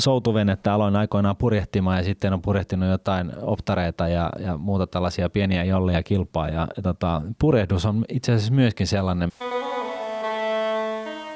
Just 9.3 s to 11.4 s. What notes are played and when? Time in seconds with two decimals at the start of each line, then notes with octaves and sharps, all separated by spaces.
9.41 B3
9.51 B3
9.61 C#4
9.71 B3
9.82 A3
10.23 A3
11.06 D#4